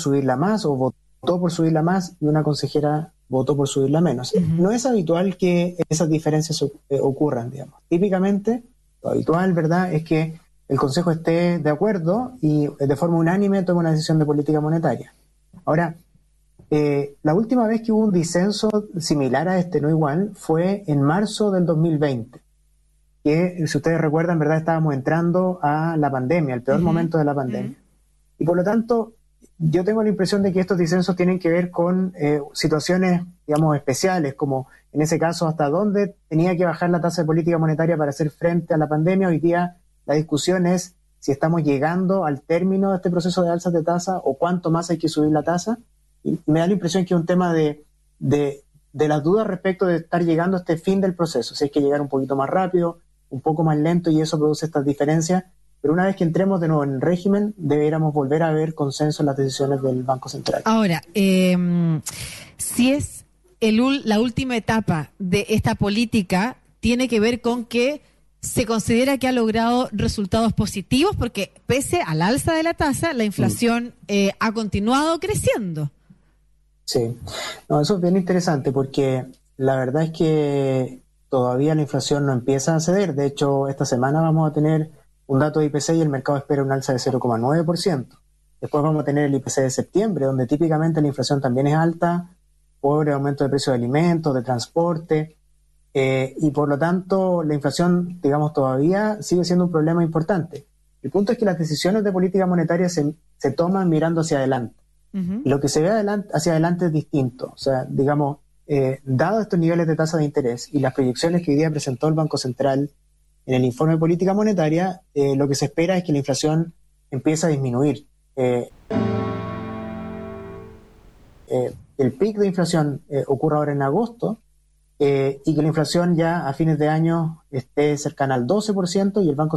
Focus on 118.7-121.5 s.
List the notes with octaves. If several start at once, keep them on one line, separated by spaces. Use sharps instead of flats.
F2 A2 G3 A3